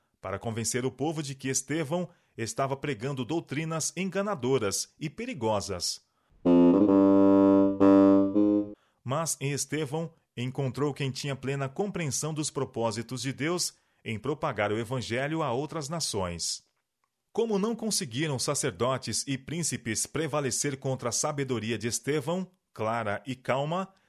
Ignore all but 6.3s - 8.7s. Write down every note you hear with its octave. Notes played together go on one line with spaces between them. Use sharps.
F2
G2
G#2
G2
G2
G#2